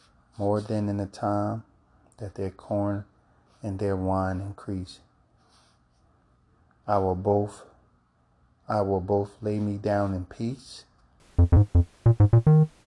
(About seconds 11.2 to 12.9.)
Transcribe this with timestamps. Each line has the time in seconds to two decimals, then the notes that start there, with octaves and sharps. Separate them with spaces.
11.39 F2
11.52 F2
11.56 G#2
11.75 F2
12.06 A#2
12.20 G#2
12.33 A#2
12.47 D#3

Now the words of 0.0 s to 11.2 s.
more than in the time that their corn and their wine increase. I will both I will both lay me down in peace